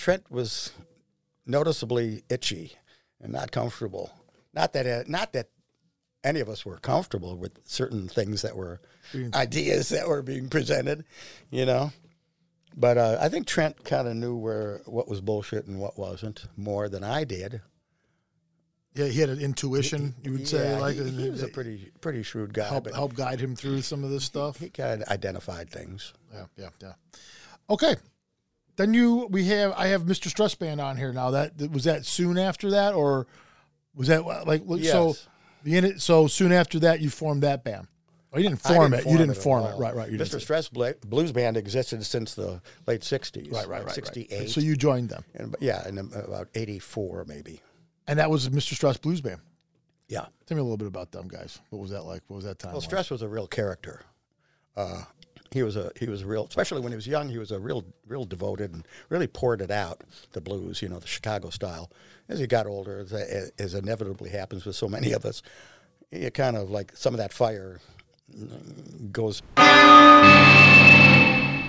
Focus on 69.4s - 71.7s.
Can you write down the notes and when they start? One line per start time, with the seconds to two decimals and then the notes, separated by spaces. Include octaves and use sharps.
69.57 C3 B3 D4 D#6
69.83 D#6
70.23 G2 C#3 E7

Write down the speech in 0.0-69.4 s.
Trent was noticeably itchy and not comfortable. Not that uh, not that any of us were comfortable with certain things that were ideas that were being presented, you know. But uh, I think Trent kind of knew where what was bullshit and what wasn't more than I did. Yeah, he had an intuition. You would say, like, he, he was a pretty pretty shrewd guy. help help guide him through some of this stuff. he kind of identified things. Yeah, yeah, yeah. Okay. Then you we have I have Mr. Stress Band on here now. That was that soon after that or was that like so the in so soon after that you formed that band. Oh, you didn't form didn't it. you didn't at form it. Right, right. Mr. Stress Bla- Blues Band existed since the late '60s. Right, right, right. '68. Right. So you joined them. and, yeah, in about '84 maybe. And that was Mr. Stress Blues Band. Yeah. Tell me a little bit about them guys. What was that like? What was that time? Well, like? Stress was a real character. Uh, he was a he was a real, especially when he was young. He was a real real devoted and really poured it out the blues, you know, the Chicago style. As he got older, as, as inevitably happens with so many of us, it kind of like some of that fire goes